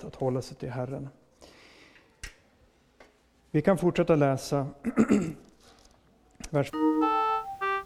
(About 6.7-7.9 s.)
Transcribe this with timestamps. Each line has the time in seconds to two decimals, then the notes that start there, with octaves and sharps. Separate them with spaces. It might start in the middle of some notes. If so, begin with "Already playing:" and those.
6.73 D#4 A#4 A#5
7.02 A4 G5
7.62 G4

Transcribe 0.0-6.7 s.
att hålla sig till Herren. Vi kan fortsätta läsa vers